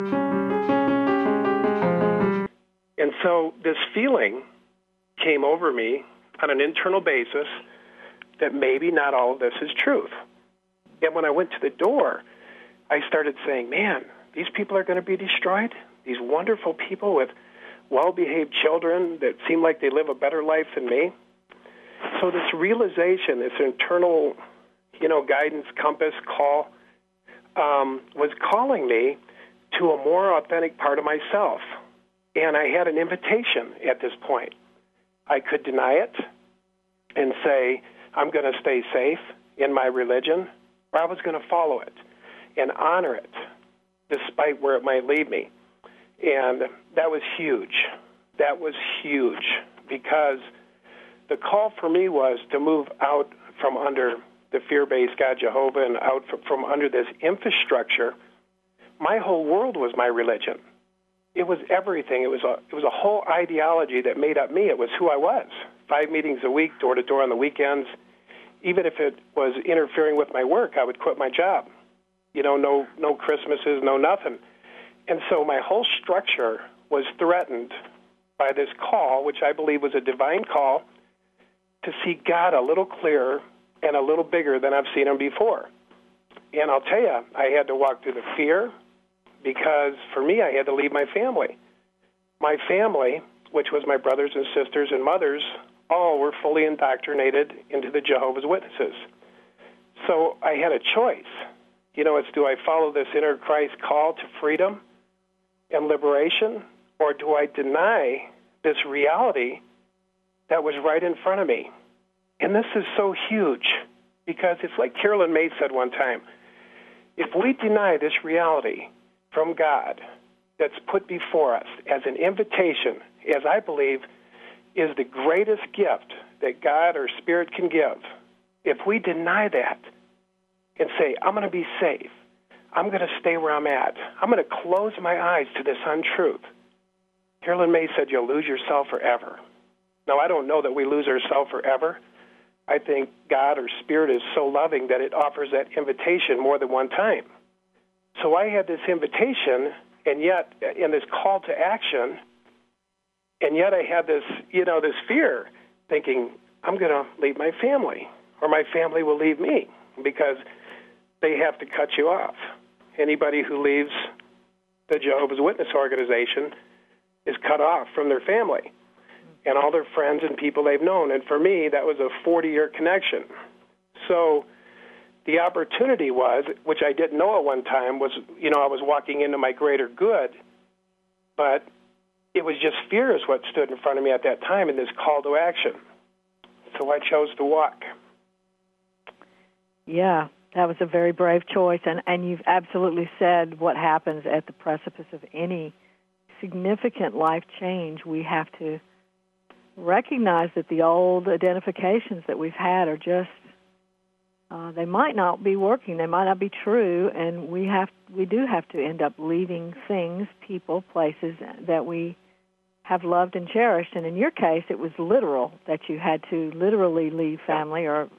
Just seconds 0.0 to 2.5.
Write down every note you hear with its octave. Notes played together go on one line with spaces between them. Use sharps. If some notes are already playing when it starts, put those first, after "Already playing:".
Already playing: G3
C#4
G3
G#4
C#4
C#4
G4
G#3
G4
G#3
F3
G#3
G3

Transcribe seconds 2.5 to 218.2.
and so this feeling came over me on an internal basis that maybe not all of this is truth. And when I went to the door, I started saying, man, these people are going to be destroyed. These wonderful people with well behaved children that seem like they live a better life than me. So this realization, this internal, you know, guidance, compass, call, um, was calling me to a more authentic part of myself and I had an invitation at this point. I could deny it and say, I'm going to stay safe in my religion, I was going to follow it and honor it despite where it might lead me. And that was huge. That was huge because the call for me was to move out from under the fear based God Jehovah and out from under this infrastructure. My whole world was my religion it was everything. It was a it was a whole ideology that made up me. It was who I was. Five meetings a week, door to door on the weekends, even if it was interfering with my work, I would quit my job. You know, no no Christmases, no nothing. And so my whole structure was threatened by this call, which I believe was a divine call to see God a little clearer and a little bigger than I've seen him before. And I'll tell you, I had to walk through the fear because for me, I had to leave my family. My family, which was my brothers and sisters and mothers, all were fully indoctrinated into the Jehovah's Witnesses. So I had a choice. You know, it's do I follow this inner Christ call to freedom and liberation, or do I deny this reality that was right in front of me? And this is so huge because it's like Carolyn May said one time if we deny this reality from God that's put before us as an invitation, as I believe is the greatest gift that God or Spirit can give, if we deny that and say, I'm going to be safe, I'm going to stay where I'm at, I'm going to close my eyes to this untruth, Carolyn May said, You'll lose yourself forever. Now, I don't know that we lose ourselves forever. I think God or Spirit is so loving that it offers that invitation more than one time. So I had this invitation, and yet, in this call to action, and yet I had this, you know, this fear, thinking, I'm going to leave my family, or my family will leave me, because they have to cut you off. Anybody who leaves the Jehovah's Witness organization is cut off from their family and all their friends and people they've known. And for me, that was a 40 year connection. So the opportunity was, which I didn't know at one time, was, you know, I was walking into my greater good, but it was just fear is what stood in front of me at that time in this call to action. So I chose to walk. Yeah, that was a very brave choice, and and you've absolutely said what happens at the precipice of any significant life change. We have to recognize that the old identifications that we've had are just uh, they might not be working, they might not be true, and we have we do have to end up leaving things, people, places that we have loved and cherished. And in your case, it was literal that you had to literally leave family or